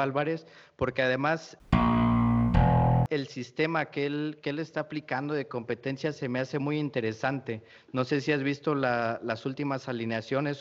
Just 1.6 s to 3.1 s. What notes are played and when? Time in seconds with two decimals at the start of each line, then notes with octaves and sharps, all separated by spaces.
1.72 A#1
2.54 E1